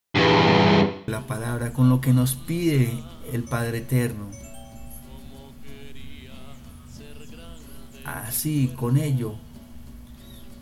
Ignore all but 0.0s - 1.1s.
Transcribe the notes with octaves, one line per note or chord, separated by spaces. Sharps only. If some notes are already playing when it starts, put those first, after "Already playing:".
E2 G2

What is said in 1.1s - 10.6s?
la palabra, con lo que nos pide el Padre Eterno. Así, con ello,